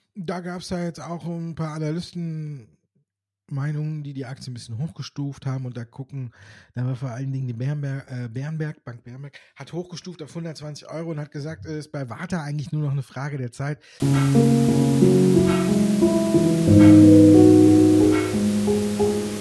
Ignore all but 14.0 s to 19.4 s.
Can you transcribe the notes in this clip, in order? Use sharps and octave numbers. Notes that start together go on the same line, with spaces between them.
C#3
A#3
C#3
F#3
E4
G#3
E4
E3
G#2
B3
F#4
F#4
G#4
G#3
G#4
G#4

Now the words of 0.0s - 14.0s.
Da gab es ja jetzt auch ein paar Analysten Meinungen, die die Aktie ein bisschen hochgestuft haben und da gucken, da war vor allen Dingen die Bernberg, äh, Bernberg, Bank Bernberg, hat hochgestuft auf 120 Euro und hat gesagt, es ist bei Warta eigentlich nur noch eine Frage der Zeit,